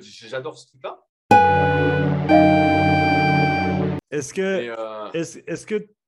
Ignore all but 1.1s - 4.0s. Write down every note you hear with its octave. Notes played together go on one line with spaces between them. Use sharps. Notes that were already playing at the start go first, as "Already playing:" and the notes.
F#2 D3 B4 G#5
D#4 D#5 F5 G5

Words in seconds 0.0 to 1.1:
J'adore ce truc-là.